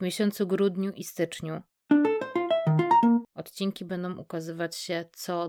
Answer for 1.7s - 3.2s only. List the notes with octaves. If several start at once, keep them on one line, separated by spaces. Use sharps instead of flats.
D4
A4
C5
F4
E5
D#3
F4
A#5
A#3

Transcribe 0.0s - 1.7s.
miesiącu grudniu i styczniu